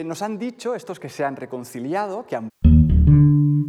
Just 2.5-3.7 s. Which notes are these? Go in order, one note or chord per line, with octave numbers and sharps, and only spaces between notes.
D#2
D1
D3